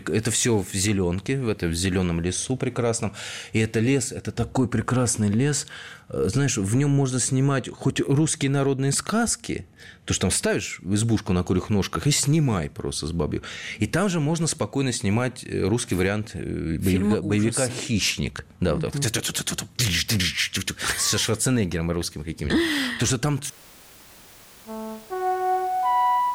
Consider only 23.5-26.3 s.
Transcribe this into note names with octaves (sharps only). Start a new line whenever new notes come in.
A3
F#4 F#5
B5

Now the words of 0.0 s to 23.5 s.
это все в зеленке, в этом зеленом лесу прекрасном. И это лес, это такой прекрасный лес, э, знаешь, в нем можно снимать хоть русские народные сказки– То, что там ставишь в избушку на курьих ножках и снимай просто с бабью. И там же можно спокойно снимать э, русский вариант э, боевика, боевика «Хищник». Да, вот. Со Шварценеггером русским каким-нибудь. Потому что там